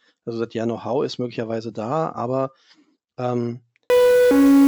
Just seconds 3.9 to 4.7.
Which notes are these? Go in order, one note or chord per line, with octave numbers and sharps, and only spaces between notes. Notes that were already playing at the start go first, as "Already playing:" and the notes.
Already playing: B4
C#4